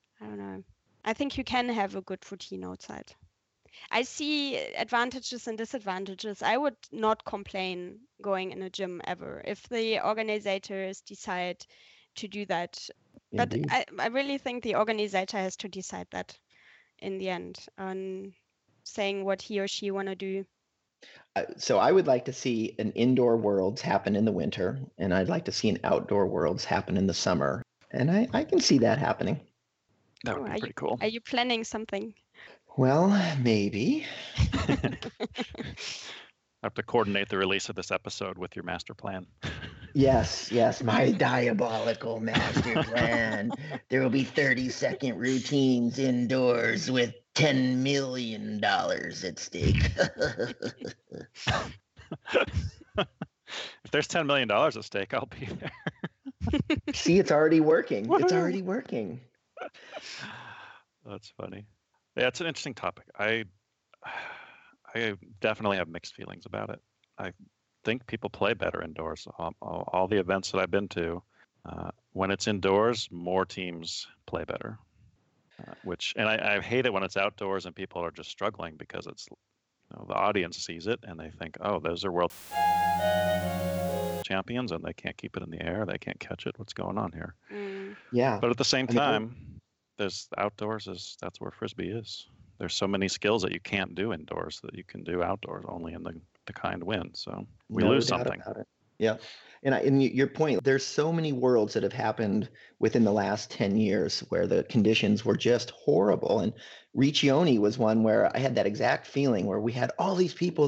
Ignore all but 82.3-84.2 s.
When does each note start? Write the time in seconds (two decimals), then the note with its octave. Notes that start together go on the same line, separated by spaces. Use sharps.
82.52 F#2 F3 F5 G#5
82.97 D#5 F#5
83.42 C#5 F5
83.87 G#4 C5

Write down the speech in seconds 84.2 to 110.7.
champions and they can't keep it in the air, they can't catch it. What's going on here? Mm. Yeah. But at the same I mean, time, there's outdoors is that's where frisbee is. There's so many skills that you can't do indoors that you can do outdoors only in the, the kind wind. So we No lose something. Yeah. And, I, and your point, there's so many worlds that have happened within the last 10 years where the conditions were just horrible. And Riccione was one where I had that exact feeling where we had all these people